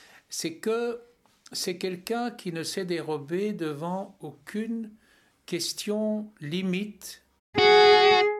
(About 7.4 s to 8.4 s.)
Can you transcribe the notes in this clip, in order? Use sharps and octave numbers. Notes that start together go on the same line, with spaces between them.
F#4 G#4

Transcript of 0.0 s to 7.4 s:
c'est que c'est quelqu'un qui ne s'est dérobé devant aucune question limite